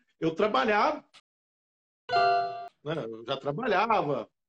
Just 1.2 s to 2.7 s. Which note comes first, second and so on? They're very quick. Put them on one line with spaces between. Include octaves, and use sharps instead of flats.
B4 F5 G4 E5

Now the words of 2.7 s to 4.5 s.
né, eu já trabalhava,